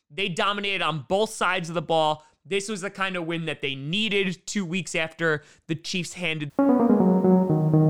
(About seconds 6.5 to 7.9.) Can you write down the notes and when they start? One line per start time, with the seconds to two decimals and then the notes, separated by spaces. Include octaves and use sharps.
6.59 C#4
6.69 B3
6.80 A#3
6.90 G#3
7.00 F#3
7.24 F#3
7.50 D#3
7.74 D#3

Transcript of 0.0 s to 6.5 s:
They dominated on both sides of the ball. This was the kind of win that they needed two weeks after the Chiefs handed